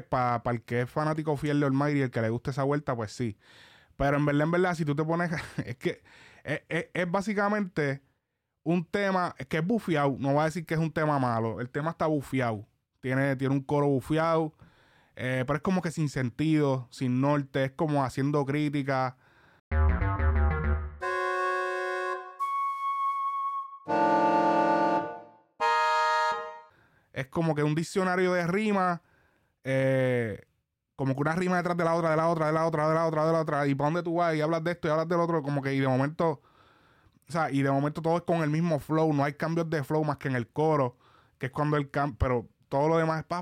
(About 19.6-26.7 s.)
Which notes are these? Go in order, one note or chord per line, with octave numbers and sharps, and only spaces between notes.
D#2
A#1
G2
D#2
D2
D#3
D2
F#4 C5 C#5
C#6
A2 D#3 F3 D4
A#4 D#5 G#5 A#5 C6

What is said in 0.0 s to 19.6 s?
para el que es fanático fiel de Almighty y el que le guste esa vuelta, pues sí. Pero en verdad, en verdad, si tú te pones. es que es, básicamente un tema que es bufiado. No voy a decir que es un tema malo. El tema está bufiado. Tiene, tiene un coro bufiado. Eh, pero es como que sin sentido, sin norte. Es como haciendo crítica.